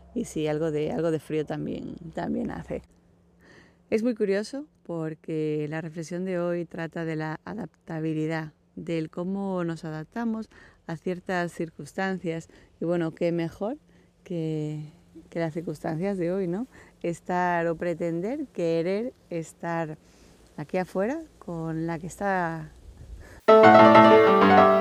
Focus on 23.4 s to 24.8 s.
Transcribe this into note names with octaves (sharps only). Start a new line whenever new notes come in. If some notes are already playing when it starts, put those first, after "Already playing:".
A3 E5
A2 F#5
E5
A2
D5
A2 E5
D5
A3
G3
G2
F#5
G3 E5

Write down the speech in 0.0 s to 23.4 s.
y sí, algo de, algo de frío también, también hace. Es muy curioso porque la reflexión de hoy trata de la adaptabilidad, del cómo nos adaptamos a ciertas circunstancias y bueno, qué mejor que, las circunstancias de hoy, ¿no? Estar o pretender, querer estar aquí afuera con la que está